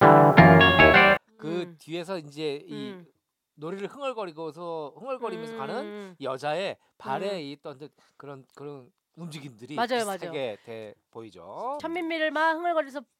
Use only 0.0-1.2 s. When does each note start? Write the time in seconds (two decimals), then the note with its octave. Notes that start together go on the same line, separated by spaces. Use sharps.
0.01 D3 E3 G3
0.38 F#2 E3 A#3 F4 A#4
0.61 C#5
0.79 D#2 E4 C#5 G#5
0.94 G3 C5 D5 F#5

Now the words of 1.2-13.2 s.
그 음. 뒤에서 이제 이 음. 노래를 흥얼거리고서 흥얼거리면서 음. 가는 이 여자의 발에 음. 있던 그- 그런 그런 움직임들이 맞아요, 비슷하게 돼 보이죠. 천민밀을 막 흥얼거리면서